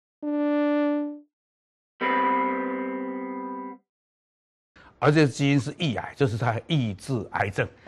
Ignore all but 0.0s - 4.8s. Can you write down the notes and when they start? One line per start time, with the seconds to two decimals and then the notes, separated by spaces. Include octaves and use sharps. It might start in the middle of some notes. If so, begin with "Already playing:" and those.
0.24 D4
2.01 G3 B3 C4 B4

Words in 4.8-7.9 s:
而且基因是抑癌，就是它抑制癌症，